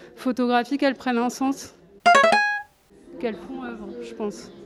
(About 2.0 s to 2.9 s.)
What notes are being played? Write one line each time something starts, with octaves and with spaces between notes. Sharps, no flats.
F5
C#5
E5
G#5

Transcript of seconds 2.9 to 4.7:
qu'elles font œuvre, je pense.